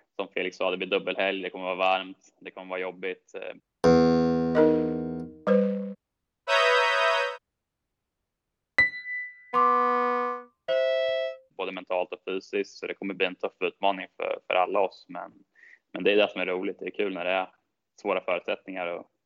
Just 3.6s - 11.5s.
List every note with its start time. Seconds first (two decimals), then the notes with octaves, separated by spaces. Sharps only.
3.84 E2
4.55 D#4 A#4 D#5
5.47 G3 B4 C5
6.47 B4 C#5 E5 A#5 D#6 G6
8.78 B6
9.54 B3 C6 D6
10.69 C5 E5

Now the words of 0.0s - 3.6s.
som Felix sa, det blir dubbelhelg, det kommer vara varmt, det kommer vara jobbigt, eh,